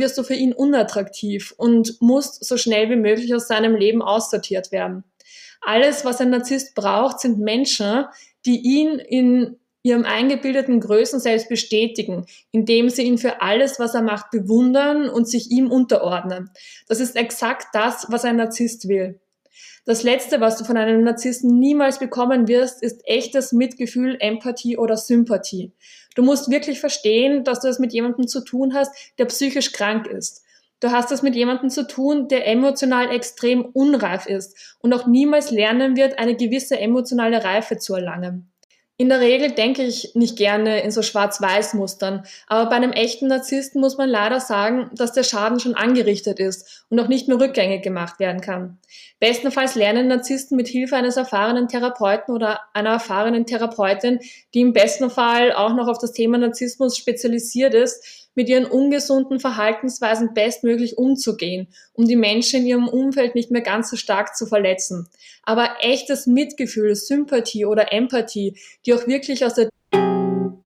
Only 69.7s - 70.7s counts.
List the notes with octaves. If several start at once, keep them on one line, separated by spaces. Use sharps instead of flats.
C3 F#3 G4 G#4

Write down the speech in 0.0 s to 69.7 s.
wirst du für ihn unattraktiv und musst so schnell wie möglich aus seinem Leben aussortiert werden. Alles, was ein Narzisst braucht, sind Menschen, die ihn in ihrem eingebildeten Größen selbst bestätigen, indem sie ihn für alles, was er macht, bewundern und sich ihm unterordnen. Das ist exakt das, was ein Narzisst will. Das Letzte, was du von einem Narzissten niemals bekommen wirst, ist echtes Mitgefühl, Empathie oder Sympathie. Du musst wirklich verstehen, dass du es mit jemandem zu tun hast, der psychisch krank ist. Du hast es mit jemandem zu tun, der emotional extrem unreif ist und auch niemals lernen wird, eine gewisse emotionale Reife zu erlangen. In der Regel denke ich nicht gerne in so Schwarz-Weiß-Mustern, aber bei einem echten Narzissten muss man leider sagen, dass der Schaden schon angerichtet ist und auch nicht mehr rückgängig gemacht werden kann. Bestenfalls lernen Narzissten mit Hilfe eines erfahrenen Therapeuten oder einer erfahrenen Therapeutin, die im besten Fall auch noch auf das Thema Narzissmus spezialisiert ist, mit ihren ungesunden Verhaltensweisen bestmöglich umzugehen, um die Menschen in ihrem Umfeld nicht mehr ganz so stark zu verletzen. Aber echtes Mitgefühl, Sympathie oder Empathie, die auch wirklich aus der